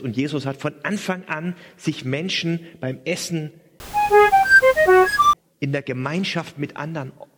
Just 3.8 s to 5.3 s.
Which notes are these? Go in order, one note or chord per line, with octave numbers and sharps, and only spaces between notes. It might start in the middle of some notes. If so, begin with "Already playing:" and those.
G#5
G#4
G5
G6
C5
D#5
F#4
G#6
D6